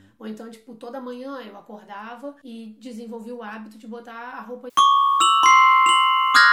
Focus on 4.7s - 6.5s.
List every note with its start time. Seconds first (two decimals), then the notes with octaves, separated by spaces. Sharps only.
4.77 C#6 D6
5.20 E6 F7 F#7
5.43 C6 C7
5.86 F7 F#7
6.34 D6 D#6 F6 F#6 G#6 A#6